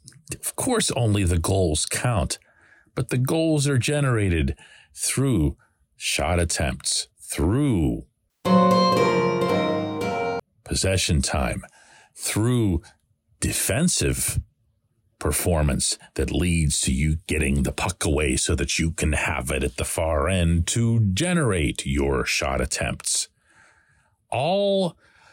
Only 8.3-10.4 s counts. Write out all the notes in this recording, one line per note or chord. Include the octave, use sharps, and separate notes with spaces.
A#2 F#3 C5
C5
C5
F#2 C#3 F3 A#4
C5
G#2 D#3 F#3 A#4
F2 C3 F#3 A#4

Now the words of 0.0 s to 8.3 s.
of course, only the goals count, but the goals are generated through shot attempts, through